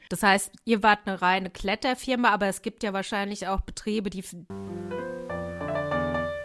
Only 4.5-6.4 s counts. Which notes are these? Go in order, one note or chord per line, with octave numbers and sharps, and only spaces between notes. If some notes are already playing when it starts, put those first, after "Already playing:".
Already playing: G2
F3
B4
B3 C5
F2 D5
D3 D5
E5
D5
E2 D5
D5